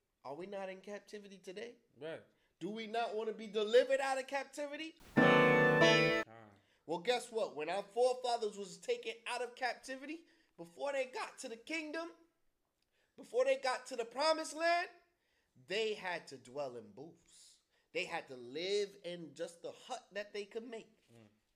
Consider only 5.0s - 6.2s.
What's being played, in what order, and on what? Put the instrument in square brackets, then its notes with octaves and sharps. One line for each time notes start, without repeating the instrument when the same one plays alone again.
[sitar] D3 F#3 [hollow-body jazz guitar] D#3 A#3 C4 [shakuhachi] B4 [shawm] A5
[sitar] A3 E4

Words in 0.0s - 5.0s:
are we not in captivity today? Right. Do we not want to be delivered out of captivity?